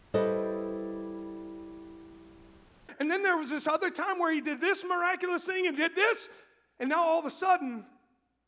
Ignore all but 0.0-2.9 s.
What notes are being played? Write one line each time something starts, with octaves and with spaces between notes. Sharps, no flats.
G3 E4 A4 B4 C5 D#5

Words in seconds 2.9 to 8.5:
And then there was this other time where He did this miraculous thing and did this. And now all of a sudden,